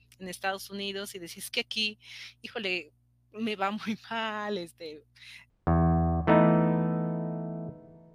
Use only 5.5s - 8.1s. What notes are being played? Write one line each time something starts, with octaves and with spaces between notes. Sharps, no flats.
E2
E3 A3 B3 D#4